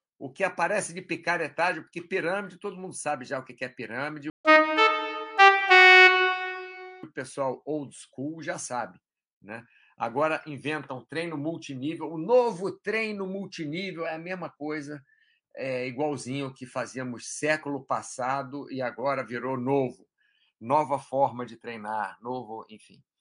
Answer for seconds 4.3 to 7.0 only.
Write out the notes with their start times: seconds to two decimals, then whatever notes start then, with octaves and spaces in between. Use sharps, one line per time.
4.46 D#4
4.77 A4
5.39 G4
5.69 F#4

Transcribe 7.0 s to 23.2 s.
o pessoal old school já sabe. Né? Agora inventam treino multinível. O novo treino multinível é a mesma coisa, é igualzinho que fazíamos século passado e agora virou novo. Nova forma de treinar, novo, enfim.